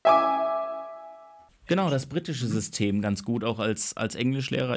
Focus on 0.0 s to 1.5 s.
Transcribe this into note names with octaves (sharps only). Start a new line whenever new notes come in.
E5 G#5 D6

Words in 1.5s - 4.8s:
Genau, das britische System ganz gut, auch als, als Englischlehrer.